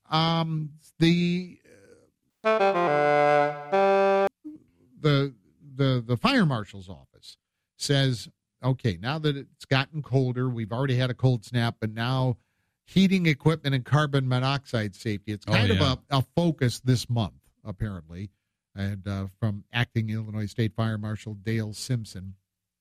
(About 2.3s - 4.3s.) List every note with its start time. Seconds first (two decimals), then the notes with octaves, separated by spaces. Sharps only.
2.45 A3
2.59 G3
2.74 F3
2.87 D3
3.72 G3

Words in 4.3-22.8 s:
the the the fire marshal's office says, okay, now that it's gotten colder, we've already had a cold snap, but now heating equipment and carbon monoxide safety. It's Oh, kind yeah. of a, a focus this month, apparently. And uh, from acting Illinois State Fire Marshal Dale Simpson,